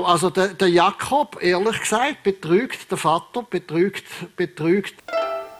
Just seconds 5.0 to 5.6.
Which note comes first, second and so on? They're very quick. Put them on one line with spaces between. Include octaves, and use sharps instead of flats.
F5 E5 A4 G4